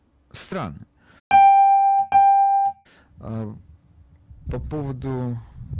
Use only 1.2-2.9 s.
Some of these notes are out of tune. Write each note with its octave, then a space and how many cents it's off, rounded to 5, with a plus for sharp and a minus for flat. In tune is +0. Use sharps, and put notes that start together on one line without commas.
G5 +10
G5 +15